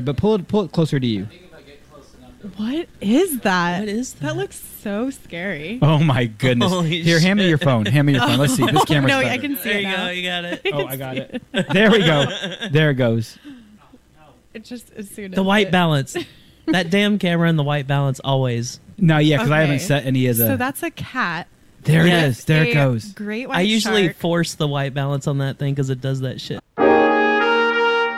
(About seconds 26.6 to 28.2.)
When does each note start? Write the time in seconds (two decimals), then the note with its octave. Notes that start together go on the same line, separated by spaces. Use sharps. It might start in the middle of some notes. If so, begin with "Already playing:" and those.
26.78 A#3 D#4 G4 G#4 C#5
27.09 G#4
27.40 A#4
27.71 A#4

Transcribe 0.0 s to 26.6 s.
But pull it pull it closer to you. What is that? What is that? That looks so scary. Oh my goodness! Holy Here, hand me your phone. Hand me your phone. Let's see. This oh, camera's no, better. I can see there it you now. go. You got it. Oh, I got it. There we go. There it goes. It just as soon as The white it- balance. that damn camera and the white balance always. No, yeah, because I haven't Okay. set any of the. So that's a cat. There Yeah. it is. There it goes. Great white I usually shark. force the white balance on that thing because it does that shit.